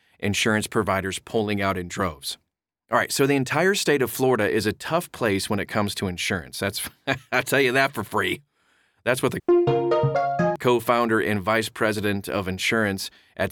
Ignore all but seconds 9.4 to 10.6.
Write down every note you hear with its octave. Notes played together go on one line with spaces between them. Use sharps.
F4
C#3 F4 A#4
A#4 D#5
C#3
C#5 F5
F3 D#5 G#5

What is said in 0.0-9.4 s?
insurance providers pulling out in droves. All right, so the entire state of Florida is a tough place when it comes to insurance. That's I'll tell you that for free. That's what the